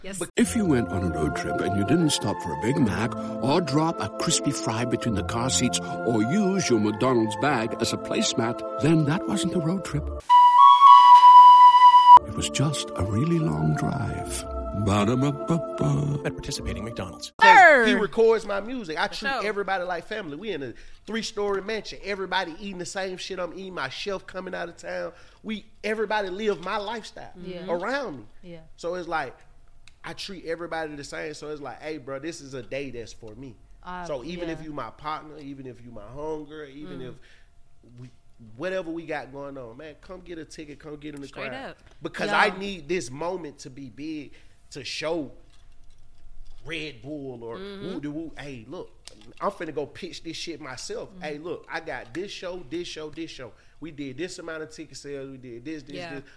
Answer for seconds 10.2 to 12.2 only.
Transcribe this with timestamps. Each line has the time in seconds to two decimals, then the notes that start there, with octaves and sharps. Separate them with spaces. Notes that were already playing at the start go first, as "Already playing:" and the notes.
10.30 B5
10.58 C#6
10.87 B5
11.15 B5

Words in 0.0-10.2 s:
Yes. But- if you went on a road trip and you didn't stop for a Big Mac or drop a crispy fry between the car seats or use your McDonald's bag as a placemat, then that wasn't a road trip.